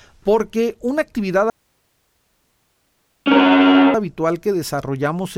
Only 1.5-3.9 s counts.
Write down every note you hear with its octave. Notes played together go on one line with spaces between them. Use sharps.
C#4 A#4